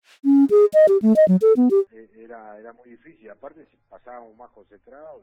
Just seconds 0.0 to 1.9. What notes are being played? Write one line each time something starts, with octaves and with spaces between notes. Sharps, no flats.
C#4
G#4
D#5
G4
A3
D#5
F#3
A4
B3
G4